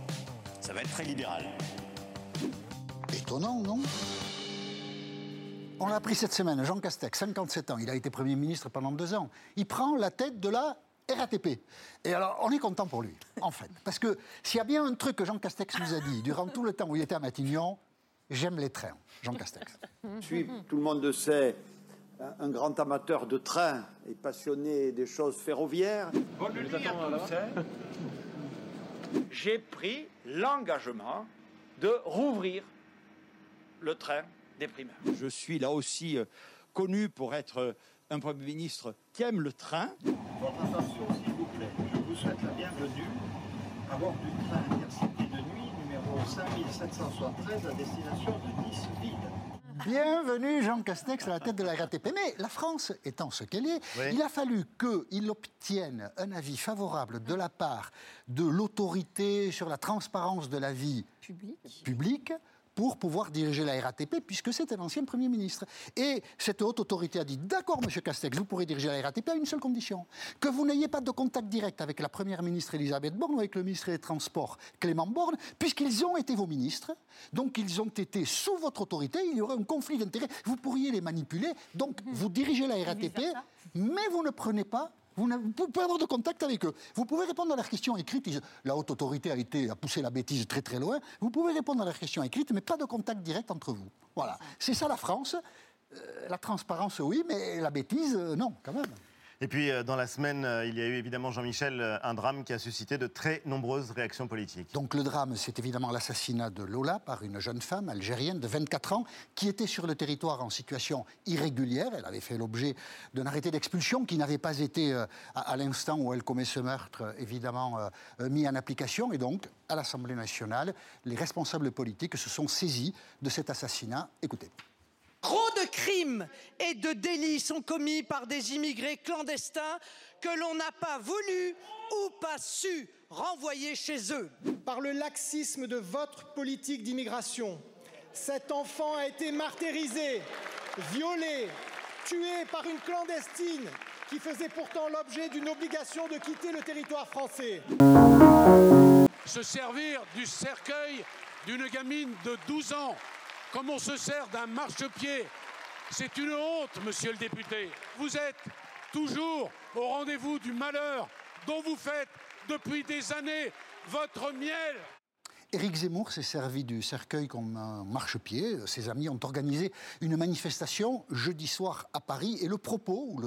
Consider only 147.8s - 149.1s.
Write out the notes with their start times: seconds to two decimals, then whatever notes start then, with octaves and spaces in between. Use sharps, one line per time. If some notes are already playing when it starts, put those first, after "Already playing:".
Already playing: C#3
147.95 D#2
148.20 D#4
148.45 F#3
148.71 C#3